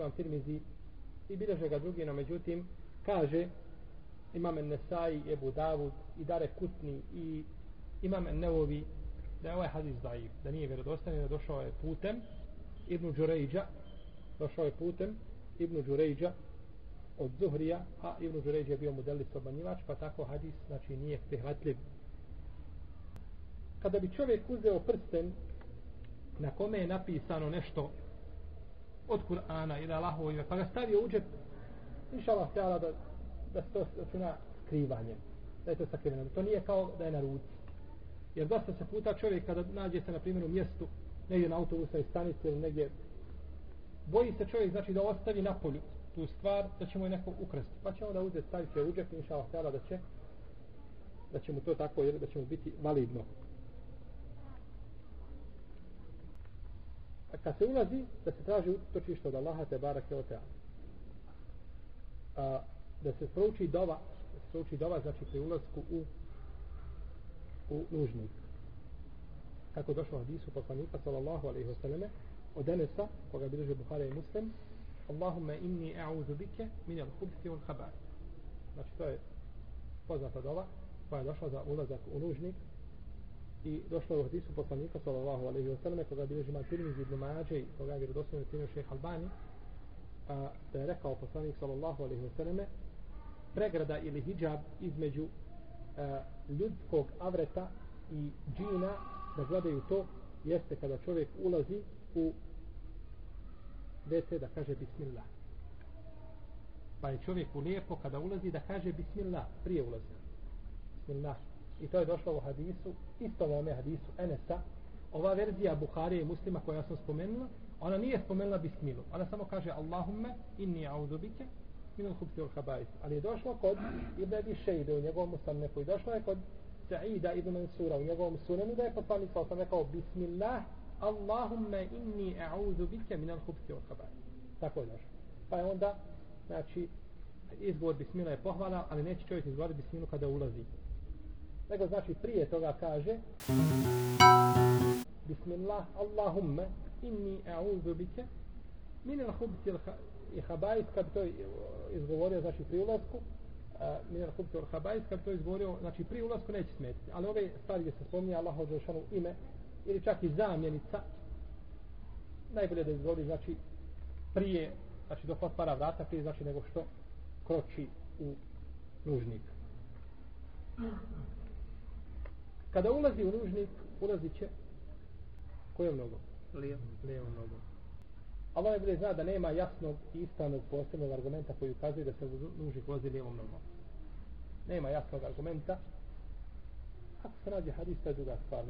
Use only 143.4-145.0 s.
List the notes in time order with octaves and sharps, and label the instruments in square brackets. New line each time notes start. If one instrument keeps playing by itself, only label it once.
[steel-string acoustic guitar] C3
D#3
C3
B2
[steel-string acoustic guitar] B2 [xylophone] F#5 B5 E6 G6
[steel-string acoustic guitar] B2
B2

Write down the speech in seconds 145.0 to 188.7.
Bismillah Allahumma inni a'udhu bike min al-khubthi al-khaba'ith kad to izgovorio znači pri ulasku min al-khubthi al-khaba'ith kad to izgovorio znači pri ulasku neće smetiti ali ove stvari gdje se spominje Allahu dželle ime ili čak i zamjenica najbolje da izgovori znači prije znači dok otvara vrata prije znači nego što kroči u nužnik. Kada ulazi u nužnik ulazi će kojom nogom? lijevom lijevom nogom Allah najbolje zna da nema jasnog i istanog posebnog argumenta koji ukazuje da se u nužnik ulazi lijevom nogom. Nema jasnog argumenta. Ako se nađe hadis to je druga stvar.